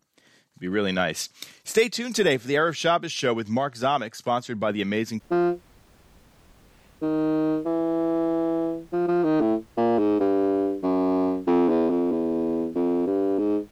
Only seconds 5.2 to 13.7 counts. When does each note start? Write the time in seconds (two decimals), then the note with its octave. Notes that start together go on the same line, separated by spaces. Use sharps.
5.31 F3
7.02 D#3
7.65 E3
8.93 F3
9.08 F3
9.24 D#3
9.41 A2
9.77 A#2
9.98 G#2
10.20 G2
10.83 F#2
11.47 F2
11.69 E2
11.90 F2
12.12 E2
12.75 F2
13.07 G2
13.38 G#2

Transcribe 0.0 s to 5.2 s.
It'd be really nice. Stay tuned today for the Erev Shabbos show with Mark Zamek, sponsored by the amazing